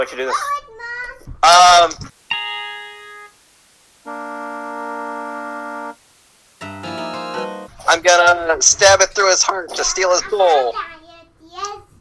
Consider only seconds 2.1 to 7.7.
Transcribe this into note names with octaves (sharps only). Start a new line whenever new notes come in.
G#4 A#5
A#3 D4 A#4
G2 E5 A#5
F3 A#3 E4 D5 G#5 E6 F6
A#3 D#4 D5
A#4 C5 A#5
G3 F#4 B4 D#5 A5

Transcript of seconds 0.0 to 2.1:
like to do this? Um,